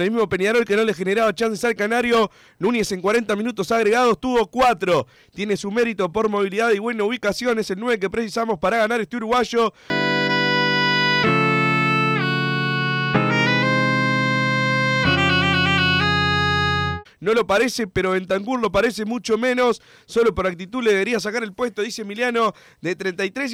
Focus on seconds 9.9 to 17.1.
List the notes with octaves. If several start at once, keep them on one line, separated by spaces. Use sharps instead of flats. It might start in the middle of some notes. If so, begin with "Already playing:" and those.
Already playing: D3 G3 B3 E4 B4
B4
C#3 F3 A3 A4
F#4
C3 E3 G#3 C4 D#4 A4
A#4
B4
C5
F2 C#3 F3 F#4
G4
F#4
G4
F#4
G4
F#4
G#4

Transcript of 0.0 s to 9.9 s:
En el mismo Peñarol que no le generaba chances al Canario, Núñez en 40 minutos agregados tuvo 4. Tiene su mérito por movilidad y buena ubicación. Es el 9 que precisamos para ganar este uruguayo.